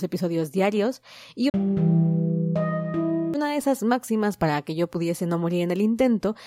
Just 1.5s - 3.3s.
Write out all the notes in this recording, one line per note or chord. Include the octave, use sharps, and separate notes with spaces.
G3
E3
D#5
E4